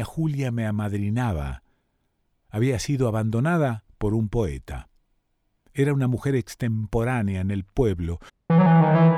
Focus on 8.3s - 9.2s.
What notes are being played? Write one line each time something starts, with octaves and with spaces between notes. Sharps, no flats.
E3
F#3
E3
D#3
E3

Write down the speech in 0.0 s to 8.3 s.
Julia me amadrinaba. Había sido abandonada por un poeta. Era una mujer extemporánea en el pueblo,